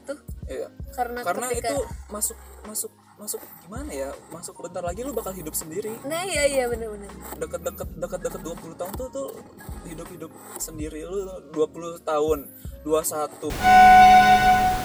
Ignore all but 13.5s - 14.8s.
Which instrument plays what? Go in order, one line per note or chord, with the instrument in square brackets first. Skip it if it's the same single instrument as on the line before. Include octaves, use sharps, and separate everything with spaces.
[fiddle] G#3 F#5